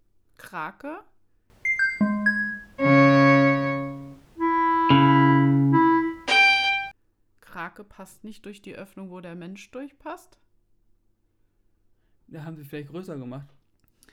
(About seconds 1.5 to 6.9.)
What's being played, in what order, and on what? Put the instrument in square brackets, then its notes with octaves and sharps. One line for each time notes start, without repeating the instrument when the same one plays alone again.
[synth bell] C7
G6
G#3
G#6
[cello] C#3 C#5
[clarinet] E4
[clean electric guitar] C#3
[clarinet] E4
[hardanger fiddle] G5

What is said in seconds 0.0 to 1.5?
Krake?